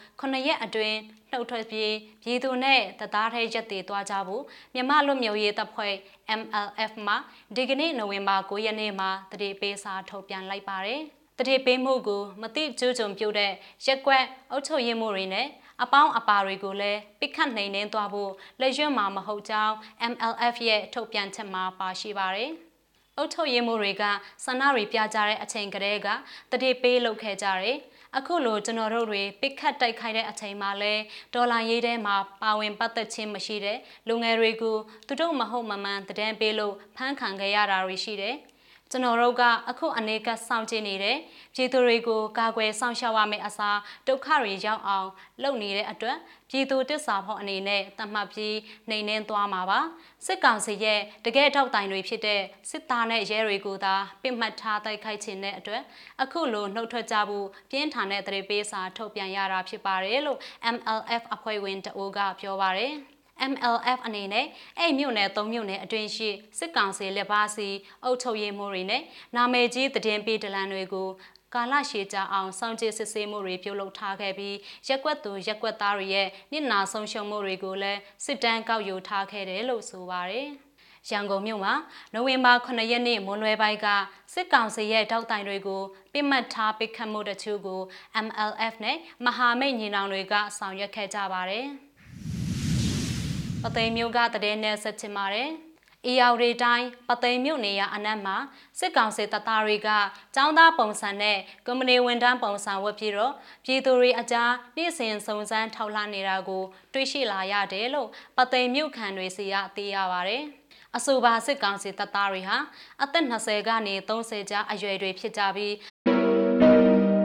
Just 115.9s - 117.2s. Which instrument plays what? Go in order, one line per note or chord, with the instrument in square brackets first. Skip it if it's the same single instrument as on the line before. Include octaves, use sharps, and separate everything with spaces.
[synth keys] G3 B3 E4 A#4 C#5
G3 B3 D#4 A#4 D#5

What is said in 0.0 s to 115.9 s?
9ရက်အတွင်း နှုတ်ထွက်ပြီးပြည်သူနဲ့တသားထဲရက်တည်သွားကြဖို့မြမလွတ်မြို့ရေးတပ်ဖွဲ့ MLF မှ ဒီကနေ့နိုဝင်ဘာ9ရက်နေ့မှာတတိပေးစာထုတ်ပြန်လိုက်ပါတယ်။ တတိပေးမှုကိုမတိကျုံကြုံပြုတ်တဲ့ရက်ကွက်အုပ်ချုပ်ရေးမှုတွေနဲ့အပေါင်းအပါတွေကိုလည်းပိတ်ခတ်နှိမ်နှင်းသွားဖို့လက်ရွံ့မှာမဟုတ်ကြောင်း MLF ရဲ့ထုတ်ပြန်ချက်မှာပါရှိပါတယ်။ အုတ်ထုတ်ရေးမှုတွေကဆန္ဒတွေပြကြတဲ့အချိန်ကလေးကတတိပေးလုပ်ခဲ့ကြတယ်။အခုလိုကျွန်တော်တို့တွေပိတ်ခတ်တိုက်ခိုက်တဲ့အချိန်မှာလဲဒေါ်လာရေးထဲမှာပါဝင်ပတ်သက်ခြင်းမရှိတဲ့လူငယ်တွေကိုသူတို့မဟုတ်မမှန်တည်ပေးလို့ဖမ်းခံခဲ့ရတာတွေရှိတယ်။ကျွန်တော်တို့ကအခုအနေကစောင့်ကြည့်နေတဲ့ပြည်သူတွေကိုကာကွယ်စောင့်ရှောက်ရမယ့်အစားဒုက္ခတွေရောက်အောင်လုပ်နေတဲ့အတွက်ပြည်သူတစ္ဆာဖို့အနေနဲ့တတ်မှတ်ပြီးနှိမ်နှင်းသွားမှာပါစစ်ကောင်စီရဲ့တကယ်ထောက်တိုင်တွေဖြစ်တဲ့စစ်သားနဲ့ရဲတွေကိုသာပြစ်မှတ်ထားတိုက်ခိုက်ခြင်းတဲ့အတွက်အခုလိုနှုတ်ထွက်ကြဖို့ပြင်းထန်တဲ့တရေပေးစာထုတ်ပြန်ရတာဖြစ်ပါတယ်လို့ MLF အဖွဲ့ဝင်တအိုးကပြောပါတယ် MLF အနေနဲ့ အဲ့မြို့နယ်၃မြို့နယ်အတွင်းရှိစစ်ကောင်စီလက်ပါစီအုပ်ချုပ်ရေးမှုတွေနဲ့နာမည်ကြီးတည်င်းပေးဒလန်တွေကိုကာလရှည်ကြာအောင်စောင့်ကြည့်စစ်ဆေးမှုတွေပြုလုပ်ထားခဲ့ပြီးရက်ကွက်သူရက်ကွက်သားတွေရဲ့နစ်နာဆုံးရှုံးမှုတွေကိုလည်းစစ်တမ်းကောက်ယူထားခဲ့တယ်လို့ဆိုပါတယ်။ရန်ကုန်မြို့မှာ နိုဝင်ဘာ9ရက်နေ့မွန်းလွဲပိုင်းက စစ်ကောင်စီရဲ့တောက်တိုင်တွေကိုပြစ်မှတ်ထားပစ်ခတ်မှုတချို့ကို MLF နဲ့မဟာမိတ်ညီနောင်တွေကဆောင်ရွက်ခဲ့ကြပါတယ်။ ပသိမ်မျိုးကတည်နဲ့ဆက်ချင်ပါတယ်။အေယာရီတိုင်းပသိမ်မြို့နေရအနက်မှာစစ်ကောင်စီတပ်သားတွေကចောင်းသားပုံစံနဲ့ကွန်မဏီဝန်တန်းပုံစံဝတ်ပြီးတော့ပြည်သူတွေအကြားပြည်စင်စုံစမ်းထောက်လှမ်းနေတာကိုတွေ့ရှိလာရတယ်လို့ပသိမ်မြို့ခံတွေစီကသိရပါဗျ။အဆိုပါစစ်ကောင်စီတပ်သားတွေဟာ အသက်20ကနေ30ကြားအရွယ်တွေဖြစ်ကြပြီး